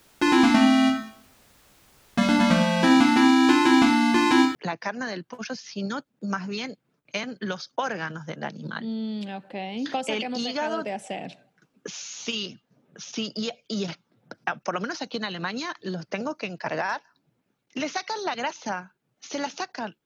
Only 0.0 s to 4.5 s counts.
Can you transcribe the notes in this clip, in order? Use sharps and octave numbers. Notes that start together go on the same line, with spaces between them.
D4 F4
C4 E4
A#3 D4
A3 C4
G3 A#3
A#3 D4
G3 A#3
F3 A3
C4 E4
A#3 D4
C4 E4
D4 F4
C4 E4
A#3 D4
D4 F4
C4 E4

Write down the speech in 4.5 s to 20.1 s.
la carne del pollo, sino más bien en los órganos del animal. Mm, ok, cosa que hemos dejado de hacer. Sí, sí, y, y por lo menos aquí en Alemania los tengo que encargar. Le sacan la grasa, se la sacan.